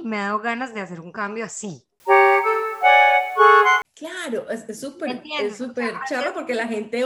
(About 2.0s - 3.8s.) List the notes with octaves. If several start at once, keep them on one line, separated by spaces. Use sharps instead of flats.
G4 C#5 A#5
A4 E6
C#5 D5 F#5 G#5
G#4 A4 C#6 F#6
F#5 C6 F#6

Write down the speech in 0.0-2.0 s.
me ha dado ganas de hacer un cambio así.